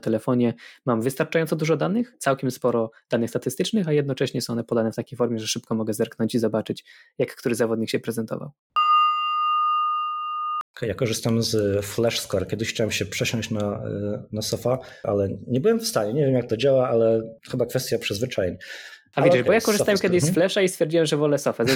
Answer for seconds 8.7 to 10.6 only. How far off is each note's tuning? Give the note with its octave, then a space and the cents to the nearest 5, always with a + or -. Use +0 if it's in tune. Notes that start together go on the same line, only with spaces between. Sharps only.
D#6 -30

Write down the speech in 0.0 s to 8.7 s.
telefonie. Mam wystarczająco dużo danych, całkiem sporo danych statystycznych, a jednocześnie są one podane w takiej formie, że szybko mogę zerknąć i zobaczyć, jak który zawodnik się prezentował.